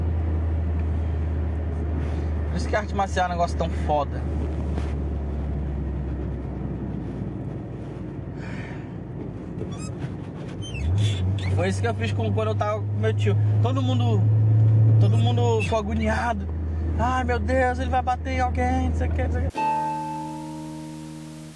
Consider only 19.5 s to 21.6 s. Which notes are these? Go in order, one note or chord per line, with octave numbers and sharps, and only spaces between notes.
D#2 D#4 G#5 A5